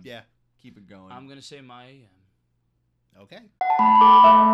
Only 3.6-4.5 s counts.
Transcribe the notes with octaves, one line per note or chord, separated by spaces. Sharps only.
F#5
A5
A3 B5
B5
A4 D6
A3 E5